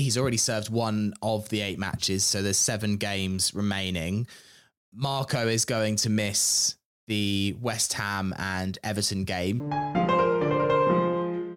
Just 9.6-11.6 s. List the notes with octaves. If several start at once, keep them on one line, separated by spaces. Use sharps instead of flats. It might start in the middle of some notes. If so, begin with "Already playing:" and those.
Already playing: D3
G#5
F3 G#3 F5
C5
A#4
D3 D5
C5
A#4
C5
F3 G#3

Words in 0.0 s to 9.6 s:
He's already served one of the eight matches, so there's seven games remaining. Marco is going to miss the West Ham and Everton game.